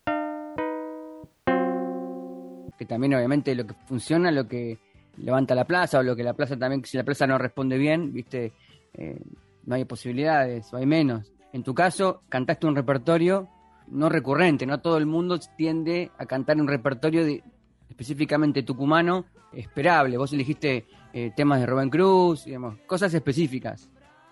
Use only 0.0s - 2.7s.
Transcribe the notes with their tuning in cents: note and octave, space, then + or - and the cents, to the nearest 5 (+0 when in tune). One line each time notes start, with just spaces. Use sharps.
D#4 -45 F5 -25
D#4 +10 B4 +0
F#3 +0 C4 +0 F4 +30